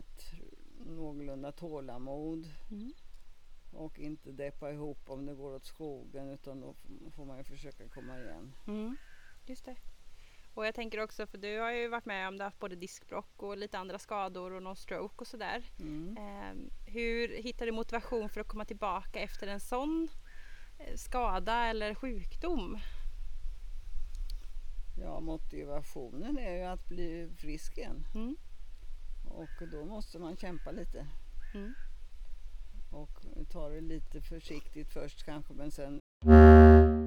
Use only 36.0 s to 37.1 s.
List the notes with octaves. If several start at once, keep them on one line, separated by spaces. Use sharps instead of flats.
D#2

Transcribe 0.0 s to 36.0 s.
ett någorlunda tålamod. Mm. och inte deppa ihop om det går åt skogen utan då får man ju försöka komma igen. Mm. Just det. Och jag tänker också, för du har ju varit med om det haft både diskbråck och lite andra skador och någon stroke och sådär. Mm. Ehm, hur hittar du motivation för att komma tillbaka efter en sån eh, skada eller sjukdom? Ja, motivationen är ju att bli frisk igen Mm. och då måste man kämpa lite Mm. och ta det lite försiktigt först kanske men sen